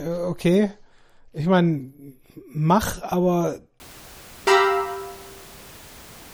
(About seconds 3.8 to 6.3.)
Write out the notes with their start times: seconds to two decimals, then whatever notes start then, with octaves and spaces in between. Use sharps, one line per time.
4.47 G4 F5 A#5 B5 E6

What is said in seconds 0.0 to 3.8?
okay. Ich meine, mach, aber